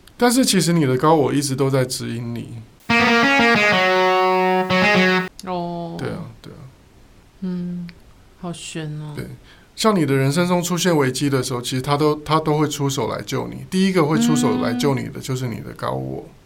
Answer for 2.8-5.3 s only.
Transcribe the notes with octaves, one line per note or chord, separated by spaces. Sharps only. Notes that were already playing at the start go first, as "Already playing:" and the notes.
A#3
B3
A#3
C#4
A#3
G#3
F#3
F#3
G#3
F#3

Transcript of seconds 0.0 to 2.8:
但是其实你的高我一直都在指引你。